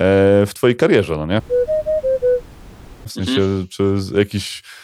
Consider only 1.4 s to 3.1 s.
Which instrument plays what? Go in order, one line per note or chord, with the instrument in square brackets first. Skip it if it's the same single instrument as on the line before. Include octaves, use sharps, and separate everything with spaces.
[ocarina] B4
D#5
D#5
C5
B4